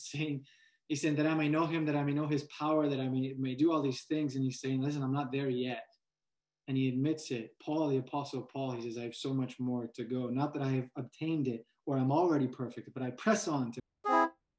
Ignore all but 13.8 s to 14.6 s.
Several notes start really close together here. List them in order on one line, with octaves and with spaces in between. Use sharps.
G#4 C4 E4